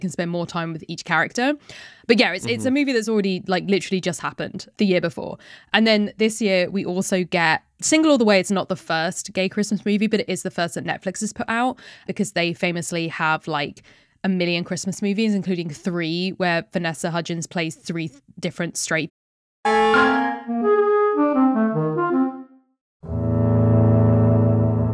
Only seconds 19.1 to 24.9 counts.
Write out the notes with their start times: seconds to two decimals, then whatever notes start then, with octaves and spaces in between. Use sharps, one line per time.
19.65 A3 G#5
19.94 A#3 C4 C6 F6 G#6
20.46 A#3
20.63 G#4
20.76 G#4
21.15 D4
21.34 C4
21.54 A3
21.73 D#3
21.95 F4
22.12 C4
23.07 E2 A2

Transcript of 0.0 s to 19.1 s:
can spend more time with each character. But yeah, it's, mm-hmm. it's a mm-hmm. movie that's already like literally just happened the year before. And then this year, we also get Single All the Way, it's not the first gay Christmas movie, but it is the first that Netflix has put out because they famously have like a million Christmas movies, including three where Vanessa Hudgens plays three different straight